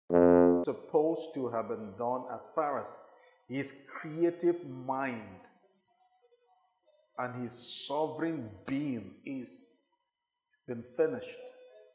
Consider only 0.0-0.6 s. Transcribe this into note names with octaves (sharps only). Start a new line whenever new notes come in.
F2